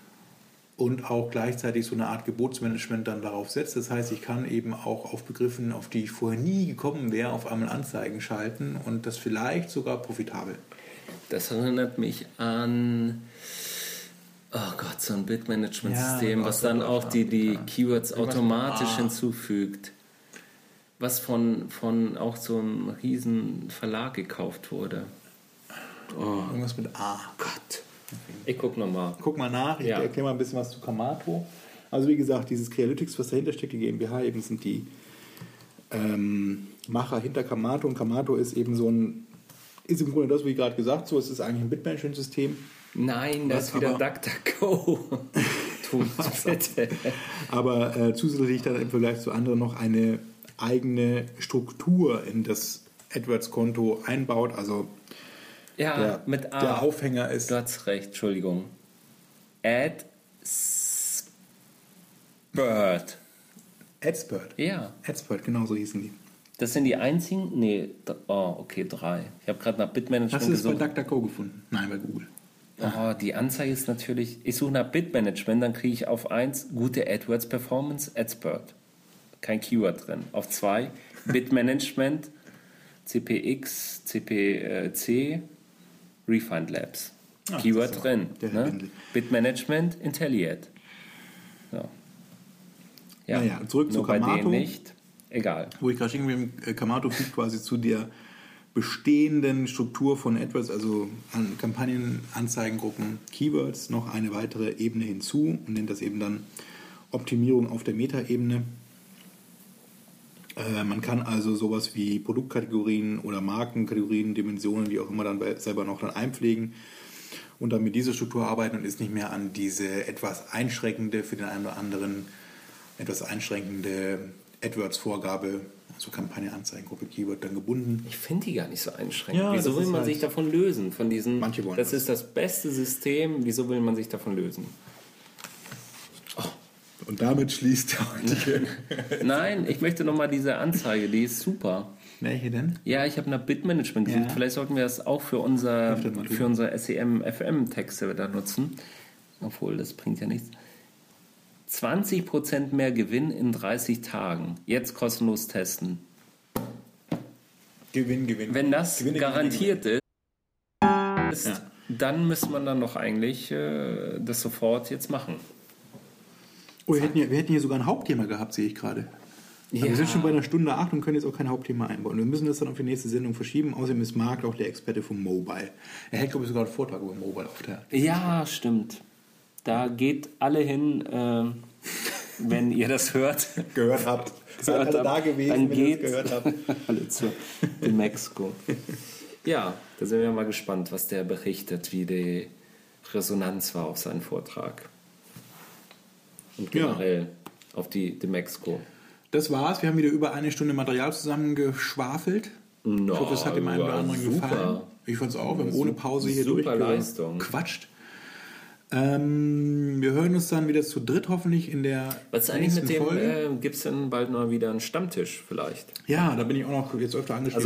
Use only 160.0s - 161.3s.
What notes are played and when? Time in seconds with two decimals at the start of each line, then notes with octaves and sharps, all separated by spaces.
160.82 G3 G#5
161.17 E2